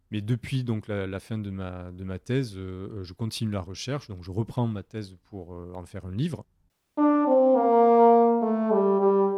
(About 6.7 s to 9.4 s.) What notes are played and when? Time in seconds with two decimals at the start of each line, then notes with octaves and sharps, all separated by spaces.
6.98 D4
7.27 C4
7.56 A#3
8.42 A3
8.71 G3
9.00 G3